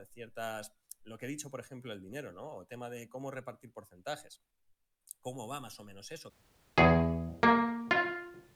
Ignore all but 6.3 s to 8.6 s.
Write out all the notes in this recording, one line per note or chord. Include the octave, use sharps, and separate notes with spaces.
E2 G#4
A#3
F4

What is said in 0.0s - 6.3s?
Ciertas, lo que he dicho, por ejemplo, el dinero, ¿no? O tema de cómo repartir porcentajes. ¿Cómo va más o menos eso?